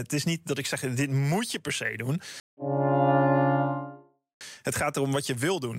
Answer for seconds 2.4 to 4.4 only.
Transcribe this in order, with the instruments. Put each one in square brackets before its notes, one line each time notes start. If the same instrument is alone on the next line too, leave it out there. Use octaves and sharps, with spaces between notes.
[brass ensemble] C#3 D4 F4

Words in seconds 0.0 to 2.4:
Het is niet dat ik zeg, dit moet je per se doen.